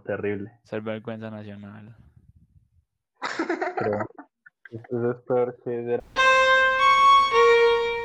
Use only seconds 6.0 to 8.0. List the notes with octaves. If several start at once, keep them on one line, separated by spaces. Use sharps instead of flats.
C5
C#6
A#4